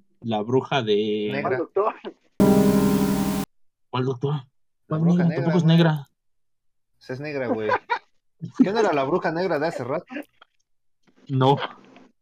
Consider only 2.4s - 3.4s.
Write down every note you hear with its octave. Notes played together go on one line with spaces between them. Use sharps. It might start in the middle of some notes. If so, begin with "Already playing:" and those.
Already playing: C#2 C3 D#3 G3 G#3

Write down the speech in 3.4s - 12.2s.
¿Cuál doctor? La ¿Cuál bruja negra? negra, Tampoco es güey. negra. Esa es negra, güey. ¿Quién era la bruja negra de hace rato? No.